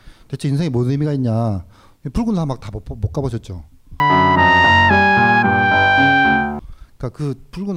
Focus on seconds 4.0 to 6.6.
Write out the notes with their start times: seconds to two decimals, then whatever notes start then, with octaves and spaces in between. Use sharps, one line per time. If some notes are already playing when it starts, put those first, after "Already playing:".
Already playing: D3 B5
4.10 F#2
4.37 F2 A#5
4.64 F#1
4.90 G3 G#5
5.16 A#2
5.44 G2 G5
5.71 G1
5.97 C#3
6.24 D2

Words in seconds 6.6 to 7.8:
그러니까 그 붉은